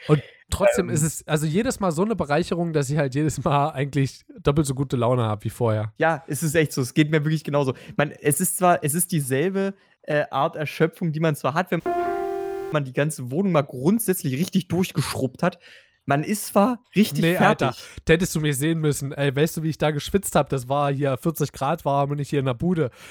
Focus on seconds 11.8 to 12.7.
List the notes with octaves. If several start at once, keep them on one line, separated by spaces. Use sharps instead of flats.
F4
G4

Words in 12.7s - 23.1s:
man die ganze Wohnung mal grundsätzlich richtig durchgeschrubbt hat, man ist zwar richtig nee, fertig. Alter, da hättest du mich sehen müssen. Ey, weißt du, wie ich da geschwitzt habe? Das war hier 40 Grad warm und ich hier in der Bude.